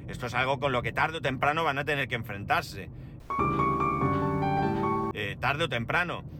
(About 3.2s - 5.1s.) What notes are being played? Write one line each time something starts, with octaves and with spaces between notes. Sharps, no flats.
C#6
D2 C#3 E3 G3 D6
C#6
D6
F#2 D3 G3 C#6
A5
G5
G5
A2 G3 A5
C#6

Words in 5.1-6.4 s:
Tarde o temprano.